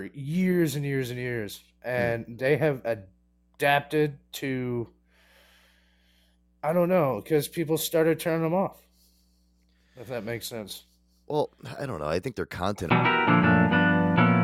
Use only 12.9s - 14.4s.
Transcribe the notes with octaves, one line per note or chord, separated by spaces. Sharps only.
B2 E3 F#3 G3
B3 E4 F#4 G4 A#4
A#2 D3 F3 D4 E4
F#2 A#2 F3 A3 D4
G2 F3 B3 D4
A#2 F3 B3 C#4 E4